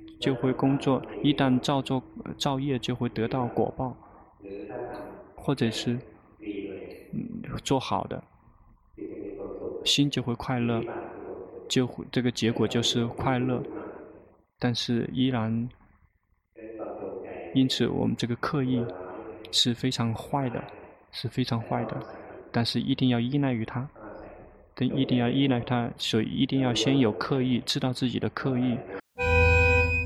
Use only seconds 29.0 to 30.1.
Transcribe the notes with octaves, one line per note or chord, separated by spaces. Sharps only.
G#1 E2 B4 G5 D#7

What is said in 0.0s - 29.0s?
就会工作，一旦造作造业，就会得到果报，或者是做好的。心就会快乐，就会这个结果就是快乐，但是依然，因此我们这个刻意是非常坏的，是非常坏的，但是一定要依赖于它，但一定要依赖它，所以一定要先有刻意，知道自己的刻意，